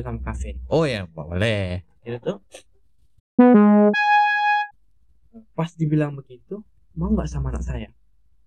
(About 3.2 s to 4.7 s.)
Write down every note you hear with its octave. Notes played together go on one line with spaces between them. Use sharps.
B3
G#3
G#5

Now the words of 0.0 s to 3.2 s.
sama kafe Oh ya, boleh. itu tuh